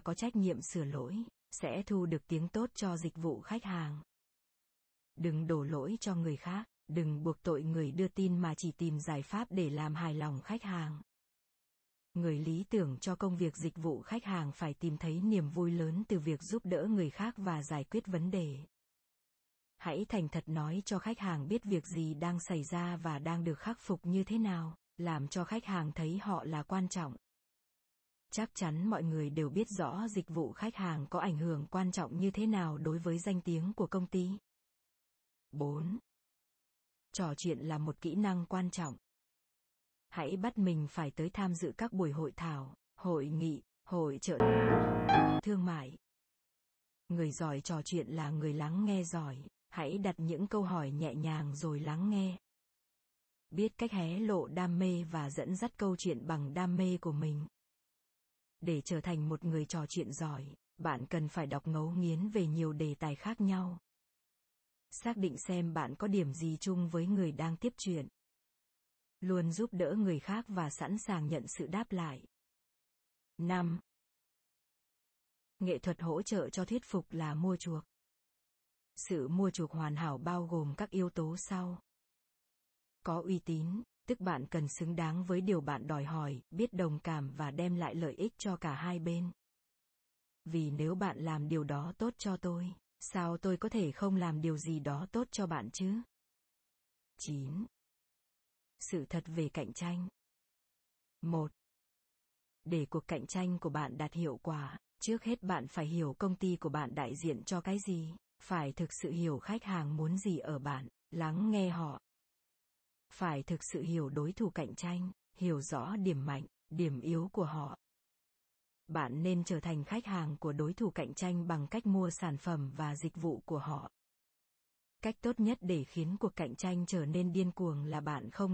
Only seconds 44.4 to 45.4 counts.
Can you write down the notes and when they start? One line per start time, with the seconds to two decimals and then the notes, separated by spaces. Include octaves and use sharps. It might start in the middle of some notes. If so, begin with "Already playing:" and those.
Already playing: A#1 A#2 F#3 A3 C4
44.68 A#1 G#2 F3 A#3
45.09 G5
45.13 G#1 D#3 G#5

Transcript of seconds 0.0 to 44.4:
có trách nhiệm sửa lỗi sẽ thu được tiếng tốt cho dịch vụ khách hàng đừng đổ lỗi cho người khác, đừng buộc tội người đưa tin mà chỉ tìm giải pháp để làm hài lòng khách hàng. Người lý tưởng cho công việc dịch vụ khách hàng phải tìm thấy niềm vui lớn từ việc giúp đỡ người khác và giải quyết vấn đề. Hãy thành thật nói cho khách hàng biết việc gì đang xảy ra và đang được khắc phục như thế nào, làm cho khách hàng thấy họ là quan trọng. Chắc chắn mọi người đều biết rõ dịch vụ khách hàng có ảnh hưởng quan trọng như thế nào đối với danh tiếng của công ty. 4. Trò chuyện là một kỹ năng quan trọng. Hãy bắt mình phải tới tham dự các buổi hội thảo, hội nghị, hội trợ